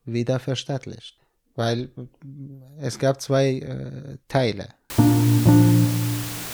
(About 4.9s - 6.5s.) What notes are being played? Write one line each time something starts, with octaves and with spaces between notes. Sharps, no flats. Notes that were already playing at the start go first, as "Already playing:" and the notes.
A#2 A#3 D4
A#2 F3 D4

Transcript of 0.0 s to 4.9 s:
wieder verstaatlicht. Weil es gab zwei äh, Teile